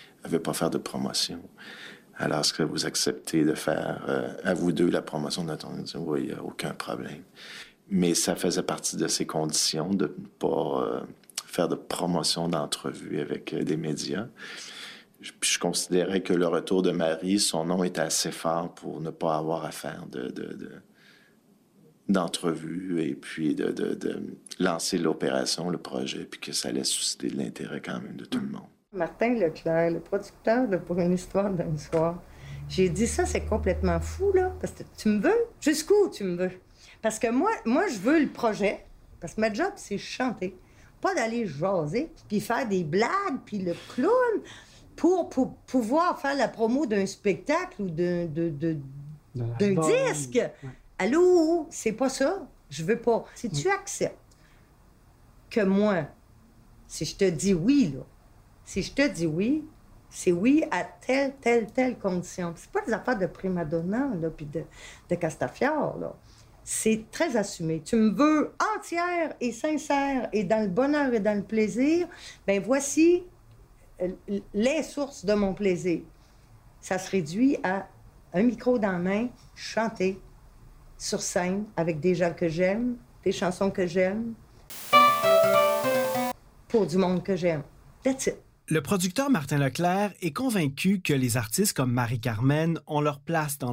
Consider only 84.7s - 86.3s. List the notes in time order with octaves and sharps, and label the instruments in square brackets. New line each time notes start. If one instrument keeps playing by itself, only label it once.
[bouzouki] B3 [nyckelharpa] D5
[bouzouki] A3
[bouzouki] G3 [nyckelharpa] E5
[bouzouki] G3
[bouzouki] A3 [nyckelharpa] D5
[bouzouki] C4 [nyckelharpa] C5
[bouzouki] B3
A3
B3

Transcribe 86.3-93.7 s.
pour du monde que j'aime. That's it. Le producteur Martin Leclerc est convaincu que les artistes comme Marie-Carmen ont leur place dans